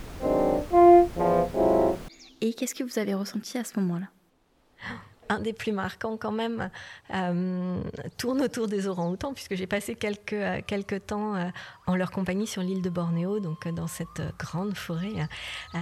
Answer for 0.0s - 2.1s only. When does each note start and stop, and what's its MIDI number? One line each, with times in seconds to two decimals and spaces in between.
0.21 0.56 51
0.21 0.56 54
0.21 0.56 56
0.21 0.56 60
0.21 0.56 62
0.72 1.00 65
1.17 1.41 40
1.17 1.41 53
1.54 1.90 48
1.54 1.90 54
1.54 1.90 56
1.54 1.90 64
1.54 1.90 65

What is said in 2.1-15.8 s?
et qu'est-ce que vous avez ressenti à ce moment-là? un des plus marquants quand même euh, tourne autour des orang-outans, puisque j'ai passé quelques, euh, temps euh, en leur compagnie sur l'île de Bornéo, donc dans cette grande forêt